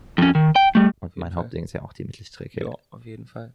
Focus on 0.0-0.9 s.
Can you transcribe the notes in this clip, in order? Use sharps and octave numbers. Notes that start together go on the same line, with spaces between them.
F2 C#4
D#3
G5
G3 A3